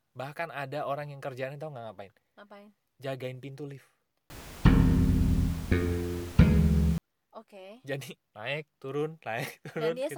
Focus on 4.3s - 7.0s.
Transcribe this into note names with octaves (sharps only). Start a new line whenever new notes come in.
E1 C2 F#2
F2
D2 E3 G3 G#3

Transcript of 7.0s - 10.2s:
oke jadi naik turun naik dan turun dia gitu.